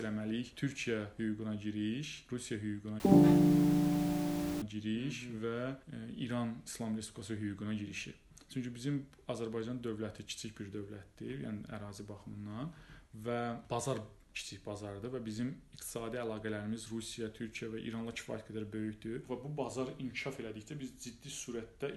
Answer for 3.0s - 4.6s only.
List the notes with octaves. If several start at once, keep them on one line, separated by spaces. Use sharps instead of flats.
G3
D3 F3